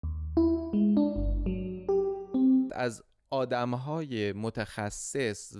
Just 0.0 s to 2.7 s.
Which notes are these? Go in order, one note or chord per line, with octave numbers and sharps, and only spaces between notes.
D#2
E4
G#3
D4
G1
F#3
G4
C4